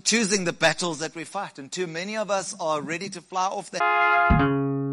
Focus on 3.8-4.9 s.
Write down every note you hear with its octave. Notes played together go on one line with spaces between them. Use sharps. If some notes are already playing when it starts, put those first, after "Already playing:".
Already playing: F4 G#4 F5
D#3
C#3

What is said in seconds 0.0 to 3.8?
choosing the battles that we fight. And too many of us are ready to fly off the